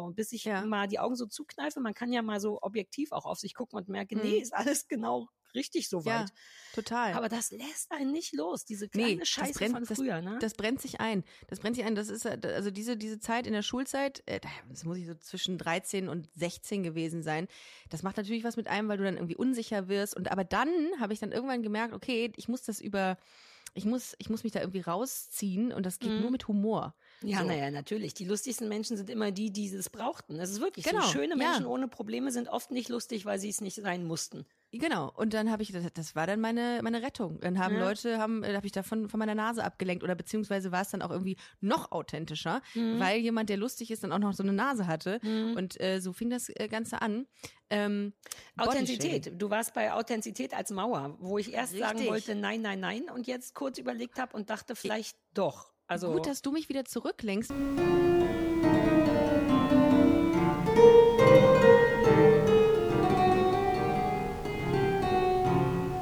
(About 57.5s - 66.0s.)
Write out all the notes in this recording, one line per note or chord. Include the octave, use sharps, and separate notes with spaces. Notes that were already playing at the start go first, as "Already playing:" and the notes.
Already playing: C#4
D3 F3 F4
F#2 E4
D3 F3 D#4
E4
D#4
F#2 D4
C#4
D3 F3 C4
D4
F#2 E4
D3 F3
A4
D2 A#4
C3 D#3 G3 C5
B4
C5
B4
D2 A#4
C3 D#3 G3 A4
D2 G#4
F4
C3 D#3 G3
F#4
G4
F#4
D2 F#4
G4
C3 D#3 G3 G4
G#4
D#2
G#4
C#3 F3
G4
D#2 F#4
C#3 F3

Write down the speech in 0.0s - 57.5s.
Und bis ich ja. mal die Augen so zukneife, man kann ja mal so objektiv auch auf sich gucken und merke, mhm. nee, ist alles genau richtig so weit. Ja, total. Aber das lässt einen nicht los, diese kleine nee, Scheiße brennt, von früher, ne? Das brennt sich ein. Das brennt sich ein. Das ist also diese diese Zeit in der Schulzeit, äh, das muss ich so zwischen 13 und 16 gewesen sein. Das macht natürlich was mit einem, weil du dann irgendwie unsicher wirst und aber dann habe ich dann irgendwann gemerkt, okay, ich muss das über ich muss, ich muss mich da irgendwie rausziehen und das geht mhm. nur mit Humor. Ja, so. naja, natürlich. Die lustigsten Menschen sind immer die, die es brauchten. Das ist wirklich genau. so. Schöne Menschen ja. ohne Probleme sind oft nicht lustig, weil sie es nicht sein mussten. Genau. Und dann habe ich, das, das war dann meine meine Rettung. Dann haben ja. Leute, haben, äh, habe ich davon von meiner Nase abgelenkt oder beziehungsweise war es dann auch irgendwie noch authentischer, mhm. weil jemand, der lustig ist, dann auch noch so eine Nase hatte. Mhm. Und äh, so fing das äh, Ganze an. Ähm, Authentizität. Du warst bei Authentizität als Mauer, wo ich erst Richtig. sagen wollte, nein, nein, nein, und jetzt kurz überlegt habe und dachte vielleicht ich, doch. Also Gut, dass du mich wieder zurücklenkst.